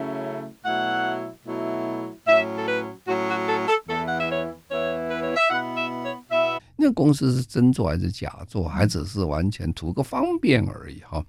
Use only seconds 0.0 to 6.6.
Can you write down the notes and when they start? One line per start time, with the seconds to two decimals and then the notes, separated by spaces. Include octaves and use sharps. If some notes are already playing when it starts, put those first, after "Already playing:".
Already playing: C#3 F#3 A3 C#4 E4
0.65 B2 F#3 A3 E4 F#5
1.46 B2 F#3 A3 E4
2.27 A2 F#3 C#4 E5
2.57 A4
2.68 B4
3.07 A2 F#3 C#4 F#4
3.28 F#4
3.48 A4
3.68 A4
3.88 E2 E3 B3 E4 A4
4.07 F#5
4.18 E5
4.29 C#5
4.69 E2 E3 B3 E4 C#5
5.09 B4
5.22 C#5
5.36 E5
5.50 B2 B3 E4 F#5
5.77 E5
6.04 C#5
6.30 B2 B3 E4 E5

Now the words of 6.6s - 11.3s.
那公司是真做还是假做，还只是完全图个方便而已哈。